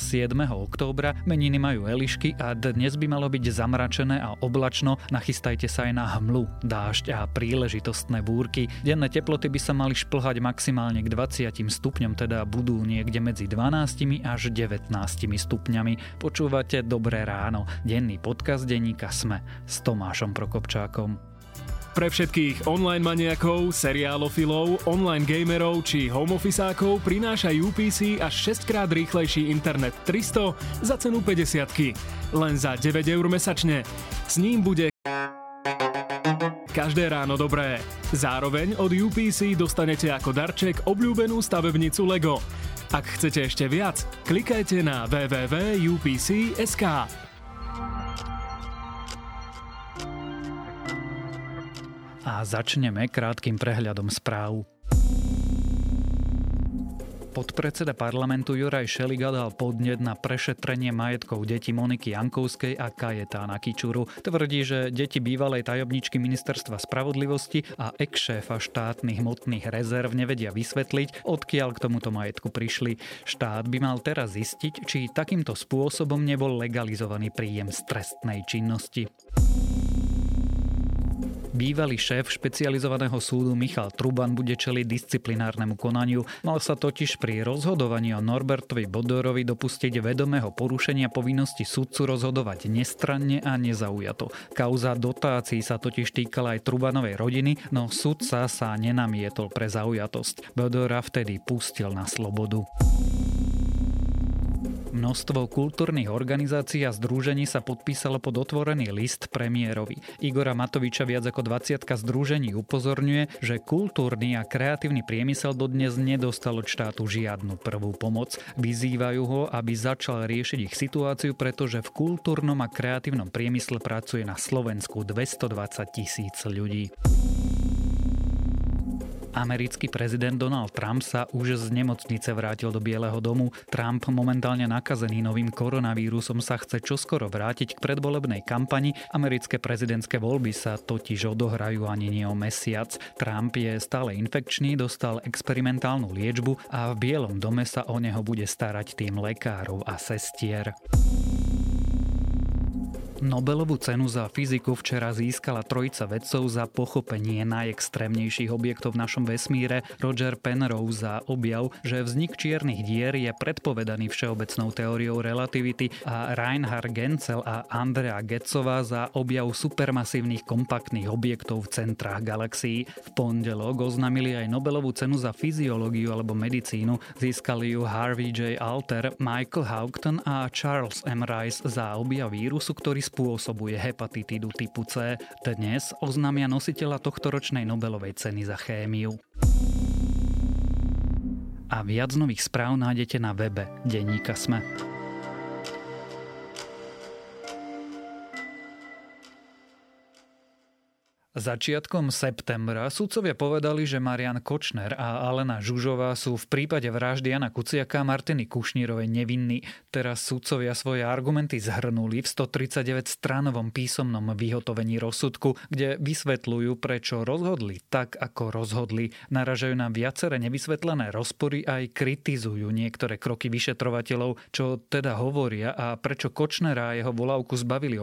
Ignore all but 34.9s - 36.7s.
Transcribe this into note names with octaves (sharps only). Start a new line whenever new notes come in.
C#3
C#3
C3
C#3
C#3
D#3
E3